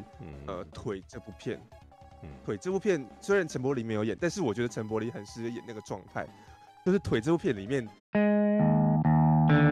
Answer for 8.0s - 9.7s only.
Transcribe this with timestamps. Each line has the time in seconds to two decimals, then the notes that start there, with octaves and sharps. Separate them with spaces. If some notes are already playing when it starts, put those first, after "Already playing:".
8.15 G#3
8.60 D#2
9.05 D#2
9.50 D3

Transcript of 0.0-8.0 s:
嗯、呃，腿这部片。嗯，腿这部片虽然陈柏霖没有演，但是我觉得陈柏霖很适合演那个状态。就是腿这部片里面